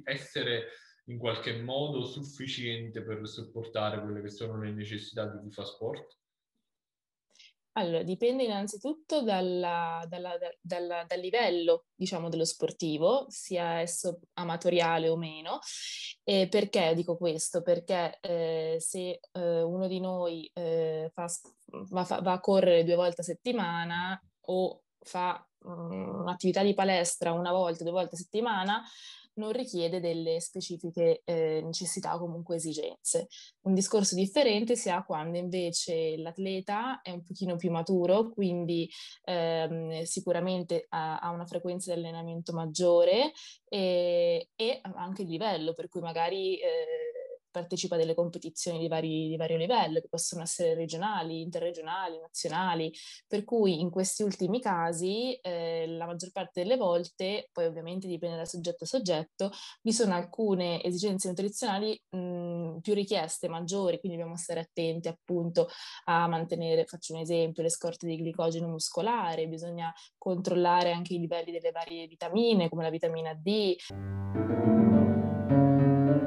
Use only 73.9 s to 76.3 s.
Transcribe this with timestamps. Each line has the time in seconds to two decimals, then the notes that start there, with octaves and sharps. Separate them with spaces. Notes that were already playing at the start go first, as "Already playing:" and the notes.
Already playing: G2 G3
74.35 A2 A3
74.49 A#2 A#3
74.63 A2 A3
74.77 G2 G3
74.92 D3 D4
75.49 C#3 C#4
75.78 C#3 C#4
76.07 D3 D4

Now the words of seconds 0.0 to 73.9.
essere in qualche modo sufficiente per supportare quelle che sono le necessità di chi fa sport? Allora, dipende innanzitutto dalla, dalla, dalla, dal livello, diciamo, dello sportivo, sia esso amatoriale o meno. E perché dico questo? Perché eh, se eh, uno di noi eh, fa, va, va, a correre due volte a settimana o fa um, un'attività di palestra una volta, due volte a settimana, non richiede delle specifiche eh, necessità o comunque esigenze. Un discorso differente si ha quando invece l'atleta è un pochino più maturo, quindi ehm, sicuramente ha, ha, una frequenza di allenamento maggiore e, e, anche il livello, per cui magari eh, partecipa a delle competizioni di, vari, di vario livello, che possono essere regionali, interregionali, nazionali, per cui in questi ultimi casi eh, la maggior parte delle volte, poi ovviamente dipende da soggetto a soggetto, vi sono alcune esigenze nutrizionali mh, più richieste, maggiori, quindi dobbiamo stare attenti appunto a mantenere, faccio un esempio, le scorte di glicogeno muscolare, bisogna controllare anche i livelli delle varie vitamine, come la vitamina D,